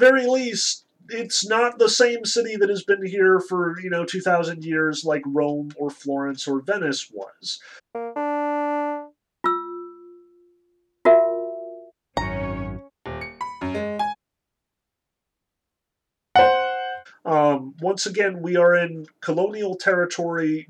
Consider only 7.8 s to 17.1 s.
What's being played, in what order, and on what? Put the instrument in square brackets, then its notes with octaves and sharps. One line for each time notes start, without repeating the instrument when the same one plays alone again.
[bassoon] A#3
D4
[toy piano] F4 E6
F4 F#4 A#4 E5
[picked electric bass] G#1 F#2 [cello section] C#4 C#5 [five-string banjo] A#5
[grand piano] D#1
C#7
B5
F#2
G#3
G#5
[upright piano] C5 F#5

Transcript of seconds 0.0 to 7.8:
very least, it's not the same city that has been here for you know 2000 years like rome or florence or venice was.